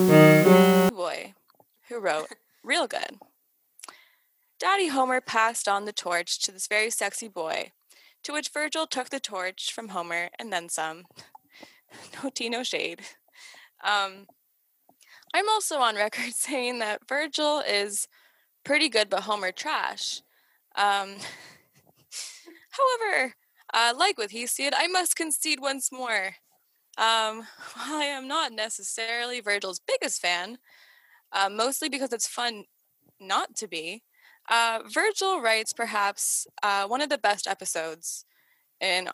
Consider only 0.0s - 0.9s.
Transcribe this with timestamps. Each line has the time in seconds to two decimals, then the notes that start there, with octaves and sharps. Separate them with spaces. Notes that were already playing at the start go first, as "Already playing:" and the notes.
Already playing: F#3
0.10 D#3
0.46 F#3 G3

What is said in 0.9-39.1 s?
boy who wrote real good. Daddy Homer passed on the torch to this very sexy boy, to which Virgil took the torch from Homer and then some. no tea, no shade. Um, I'm also on record saying that Virgil is pretty good, but Homer trash. Um, however, uh, like with Hesiod, I must concede once more. Um, while I am not necessarily Virgil's biggest fan, uh, mostly because it's fun not to be, uh, Virgil writes perhaps uh, one of the best episodes in